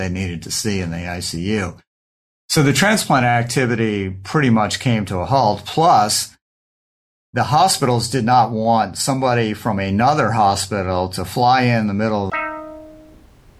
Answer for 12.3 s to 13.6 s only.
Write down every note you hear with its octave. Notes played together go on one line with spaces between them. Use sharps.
D#4 E5